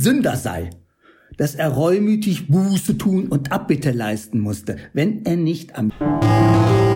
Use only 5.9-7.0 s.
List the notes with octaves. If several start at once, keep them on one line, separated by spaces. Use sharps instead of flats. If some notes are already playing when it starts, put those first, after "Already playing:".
D3
E3
A2
E3
F3
G2
A2 G3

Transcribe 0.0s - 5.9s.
Sünder sei, dass er reumütig Buße tun und Abbitte leisten musste, wenn er nicht am